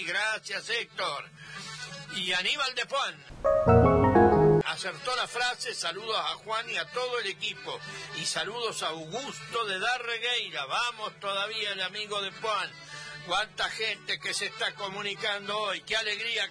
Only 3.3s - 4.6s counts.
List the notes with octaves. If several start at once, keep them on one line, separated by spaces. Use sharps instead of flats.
C#5 D#5
F2 A#2 A#4 E5 F#5 E6
E2 C4 G#4 C#6
G2 C4 A#5
G#3 E4 F4 A#4 F#5 G#5
D#3 G#4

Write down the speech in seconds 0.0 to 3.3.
gracias Héctor. Y Aníbal de Juan